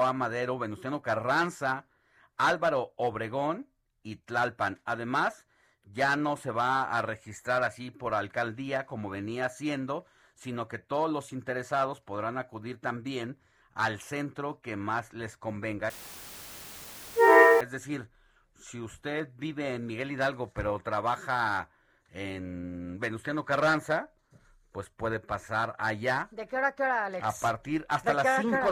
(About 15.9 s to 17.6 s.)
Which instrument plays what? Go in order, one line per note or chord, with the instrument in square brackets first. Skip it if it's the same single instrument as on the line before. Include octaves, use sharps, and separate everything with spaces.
[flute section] A#4
G4
A4
E4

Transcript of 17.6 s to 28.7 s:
Es decir, si usted vive en Miguel Hidalgo pero trabaja en Venustiano Carranza, pues puede pasar allá ¿De qué hora a qué hora, Alex? a partir hasta ¿De qué hora las a qué 5 hora?